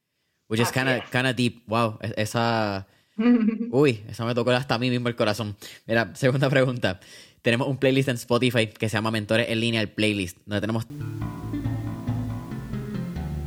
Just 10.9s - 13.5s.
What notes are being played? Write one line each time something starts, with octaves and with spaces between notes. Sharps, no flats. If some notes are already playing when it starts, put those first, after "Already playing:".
Already playing: D3
A2
A1
A2
D4
A2 C4
A1
A2 B3
A1
C3 A3
C3 G#3
C3 F3
D2 F3